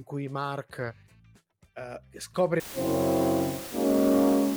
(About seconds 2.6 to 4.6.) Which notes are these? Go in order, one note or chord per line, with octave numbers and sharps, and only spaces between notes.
F#2 C#3 C4 E4 C5
G#3 A#3 C#4 D#4 F#4